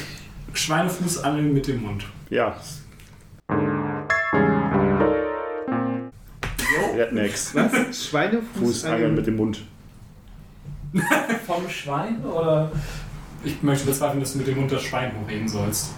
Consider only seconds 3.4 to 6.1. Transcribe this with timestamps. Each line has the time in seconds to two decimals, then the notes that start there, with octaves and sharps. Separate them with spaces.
3.49 D#2 G#2 D3
4.10 E5 C#6 E6 G#6 A6 C7
4.32 E2 G#2 C#3 G3 G#3 C#4
4.71 C#2 G2 G3
5.00 D#4 F4 A4 A#4 C#5 D5
5.68 A#2 C4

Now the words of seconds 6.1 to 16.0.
Rednecks. Was? Schweinefußangeln Fußangeln mit dem Mund. Vom Schwein oder? Ich möchte bezweifeln, dass du mit dem Mund das Schwein hochheben sollst.